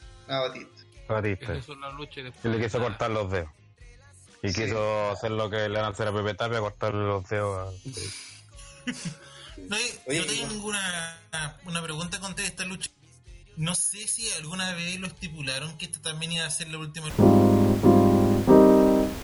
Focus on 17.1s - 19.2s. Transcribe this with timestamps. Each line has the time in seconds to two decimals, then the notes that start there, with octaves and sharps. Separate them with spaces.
17.18 G#2 G3 C4 F4
17.83 G#2 G3 C4 F4
18.47 G3 C4 D#4 G4 A#4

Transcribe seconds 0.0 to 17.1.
a Batista. Batista. Eso es la lucha y después. Le quiso cortar los dedos. Y Sí. quiso hacer lo que le van a hacer a Pepe Tapia, cortarle los dedos. a- No, yo Oye, tengo una, una pregunta contra esta lucha. No sé si alguna vez lo estipularon que esta también iba a ser la última